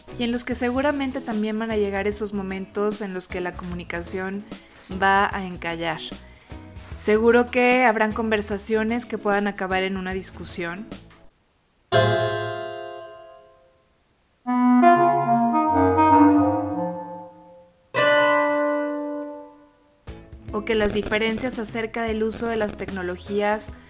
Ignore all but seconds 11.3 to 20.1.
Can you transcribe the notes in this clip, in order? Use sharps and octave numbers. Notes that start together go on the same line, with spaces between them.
F4 G#4 C5 E5
B3
F4
C#3
A#3
D#4
F#2
D#4
G2
G#2
F3
D4 B4 C5